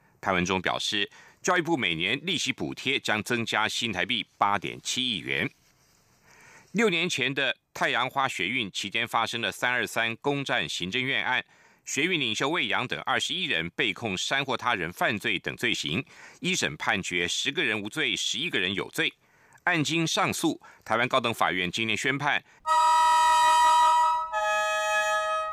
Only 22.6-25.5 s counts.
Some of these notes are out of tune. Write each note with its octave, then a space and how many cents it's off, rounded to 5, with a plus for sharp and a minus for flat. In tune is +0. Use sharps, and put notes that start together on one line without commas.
D#5 +0 B5 -40 E6 -40
D#5 +25 G#5 +30